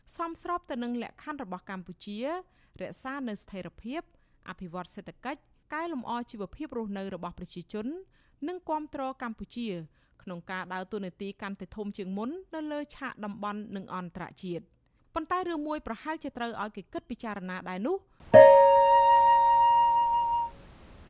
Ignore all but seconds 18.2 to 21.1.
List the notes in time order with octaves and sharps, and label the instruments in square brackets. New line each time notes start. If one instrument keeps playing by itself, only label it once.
[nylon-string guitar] C#5 D#5 [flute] A#5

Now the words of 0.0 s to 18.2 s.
សមស្របទៅនឹងលក្ខខណ្ឌរបស់កម្ពុជារក្សានូវស្ថិរភាពអភិវឌ្ឍសេដ្ឋកិច្ចកែលម្អជីវភាពរស់នៅរបស់ប្រជាជននិងគ្រប់គ្រងកម្ពុជាក្នុងការដើរតួនាទីកាន់តែធំជាងមុននៅលើឆាកតំបន់និងអន្តរជាតិប៉ុន្តែរឿងមួយប្រហែលជាត្រូវឲ្យគេគិតពិចារណាដែរនោះ